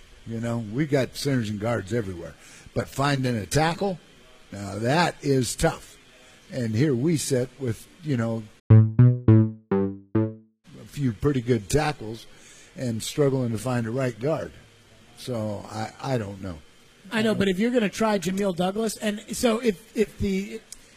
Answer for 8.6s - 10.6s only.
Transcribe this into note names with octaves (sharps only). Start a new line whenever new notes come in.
A2
B2
A2
G2
A2